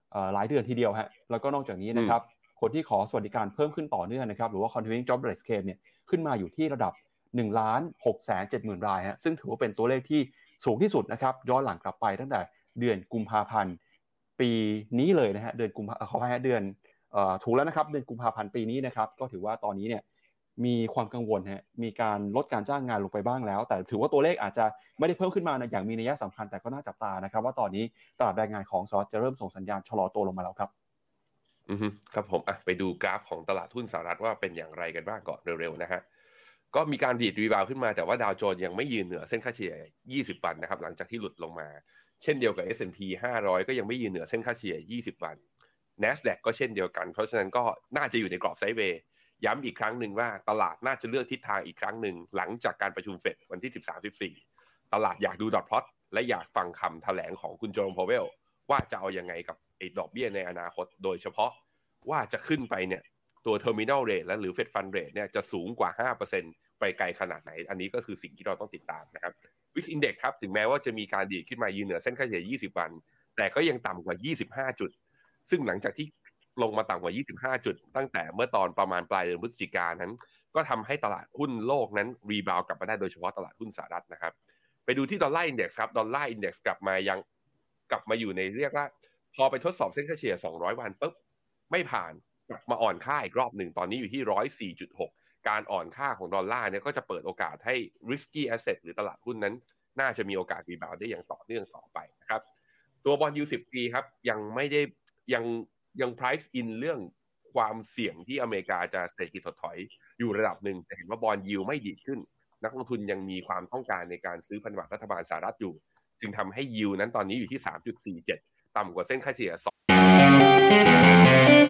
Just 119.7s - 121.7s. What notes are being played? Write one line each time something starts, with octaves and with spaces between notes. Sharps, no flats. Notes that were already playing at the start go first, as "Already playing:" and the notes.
F#2
C#3
G4
G4
G#3
E2
F2
C3
D4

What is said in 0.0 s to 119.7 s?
หลายเดือนทีเดียวฮะแล้วก็นอกจากนี้นะครับ คนที่ขอสวัสดิการเพิ่มขึ้นต่อเนื่องนะครับหรือว่า continuing jobless claim เนี่ย ขึ้นมาอยู่ที่ระดับ 1ล้าน6แสน7หมื่นรายฮะซึ่งถือว่าเป็นตัวเลขที่ สูงที่สุดนะครับย้อนหลังกลับไปตั้งแต่เดือนกุมภาพันธ์ปีนี้เลยนะฮะเดือนกุมภาขอให้เดือนถูกแล้วนะครับเดือนกุมภาพันธ์ปีนี้นะครับก็ถือว่าตอนนี้เนี่ยมีความกังวลฮะมีการลดการจ้างงานลงไปบ้างแล้ว แต่ถือว่าตัวเลขอาจจะไม่ได้เพิ่มขึ้นมาอย่างมีนัยสำคัญแต่ก็น่าจับตานะครับ ว่าตอนนี้ตลาดแรงงานของสหรัฐจะเริ่มส่งสัญญาณชะลอตัวลงมาแล้วครับอือครับผมอะไปดูกราฟของตลาดหุ้นสหรัฐว่าเป็นอย่างไรกันบ้างก่อนเร็วๆนะฮะ ก็มีการดีด rebound ขึ้นมาแต่ว่าดาวโจนส์ยังไม่ยืนเหนือเส้นค่าเฉลี่ย 20 วันนะครับหลังจากที่หลุดลงมา เช่นเดียวกับ S&P 500 ก็ยังไม่ยืนเหนือเส้นค่าเฉลี่ย 20 วัน NASDAQ ก็เช่นเดียวกัน เพราะฉะนั้นก็ น่าจะอยู่ในกรอบ sideway ย้ำอีกครั้งหนึ่งว่าตลาดน่าจะเลือกทิศทางอีกครั้งหนึ่งหลังจากการประชุมเฟดวันที่ 13-14 ตลาดอยากดู dot plot และอยากฟังคำแถลงของคุณโจมพาวเวล ว่าจะเอายังไงกับไอ้ดอกเบี้ยในอนาคต โดยเฉพาะว่าจะขึ้นไปเนี่ย ตัว terminal rate และหรือ Fed Fund rate เนี่ยจะสูงกว่า 5%ไปไกลขนาดไหน อันนี้ก็คือสิ่งที่เราต้องติดตามนะครับ วิกอินเด็กครับ ถึงแม้ว่าจะมีการดีดขึ้นมายืนเหนือเส้นค่าเฉลี่ย 20 วัน แต่ก็ยังต่ำกว่า 25 จุด ซึ่งหลังจากที่ลงมาต่ำกว่า 25 จุด ตั้งแต่เมื่อตอนประมาณปลายเดือนพฤศจิกายนนั้น ก็ทำให้ตลาดหุ้นโลกนั้นรีบาวกลับมาได้โดยเฉพาะตลาดหุ้นสหรัฐนะครับ ไปดูที่ dollar index ครับ dollar index กลับมายัง กลับมาอยู่ในเรียกว่า พอไปทดสอบเส้นค่าเฉลี่ย 200 วันปุ๊บ ไม่ผ่าน กลับมาอ่อนค่าอีกรอบหนึ่งตอนนี้อยู่ที่ 104.6 การอ่อนค่าของดอลลาร์เนี่ยก็จะเปิดโอกาสให้ risky asset หรือตลาดหุ้นนั้น น่าจะมีโอกาส rebound ได้อย่างต่อเนื่องต่อไปนะครับ ตัว bond yield สิบปีครับยังไม่ได้ ยัง ยัง price in เรื่อง ความเสี่ยงที่อเมริกาจะเศรษฐกิจถดถอยอยู่ระดับหนึ่งแต่เห็นว่าบอลยิวไม่ดีขึ้นนักลงทุนยังมีความต้องการในการซื้อพันธบัตรรัฐบาลสหรัฐอยู่จึงทำให้ยิวนั้นตอนนี้อยู่ที่ 3.47 ต่ำกว่าเส้นค่าเฉลี่ย